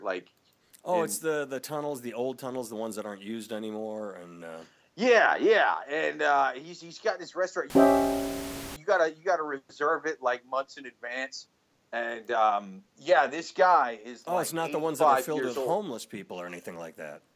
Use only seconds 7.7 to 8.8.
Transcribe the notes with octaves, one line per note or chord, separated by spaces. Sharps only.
C#4 G4 C5 D#5 E5 G5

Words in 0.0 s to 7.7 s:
Like Oh, And- it's the the tunnels, the old tunnels, the ones that aren't used anymore, and uh, Yeah, yeah, and uh, he's he's got this restaurant.